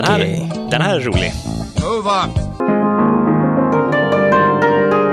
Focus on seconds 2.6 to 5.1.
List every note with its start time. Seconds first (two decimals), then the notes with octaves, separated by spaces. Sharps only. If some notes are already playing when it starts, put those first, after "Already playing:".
Already playing: C4 F4 G#4
2.68 G#3
2.83 G#3
2.98 D#2
3.13 D#3
3.27 D#3
3.43 C4
3.57 C4
3.72 D3 A#4
3.87 D3
3.92 D5
4.03 G2
4.12 G3 D5
4.31 G#1 C5
4.47 D3
4.62 G2 A#4
4.77 G3
4.91 G#4